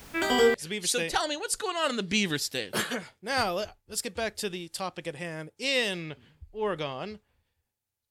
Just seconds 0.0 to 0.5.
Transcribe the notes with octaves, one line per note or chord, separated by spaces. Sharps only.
E4
D#4 G4
B3
A#3